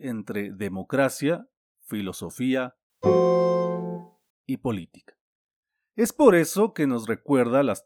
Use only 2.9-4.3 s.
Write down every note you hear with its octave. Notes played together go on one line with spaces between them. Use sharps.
F3 A3 F#4 C5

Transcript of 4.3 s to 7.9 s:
y política. Es por eso que nos recuerda las